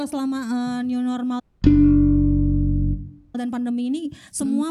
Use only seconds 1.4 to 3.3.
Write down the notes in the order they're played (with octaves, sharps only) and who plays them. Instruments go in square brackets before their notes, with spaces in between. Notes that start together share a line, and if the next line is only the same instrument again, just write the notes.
[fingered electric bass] F#1 D4